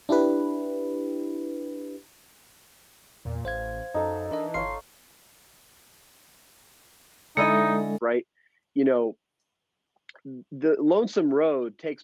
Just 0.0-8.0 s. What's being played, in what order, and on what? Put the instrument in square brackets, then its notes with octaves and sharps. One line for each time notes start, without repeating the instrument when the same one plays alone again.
[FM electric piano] D4 E4 G4 B4
[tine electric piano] E2 [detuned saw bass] A#2
[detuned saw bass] A1 [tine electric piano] C5 F5 G#6
[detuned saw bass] F#2 [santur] D#4 A4
[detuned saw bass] E3 [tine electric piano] D4 A#4 D#5
[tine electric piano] G1 C6 C7 [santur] C#5 F5
[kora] D3 E4 D#5 [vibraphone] G#3 A4 [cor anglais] D#4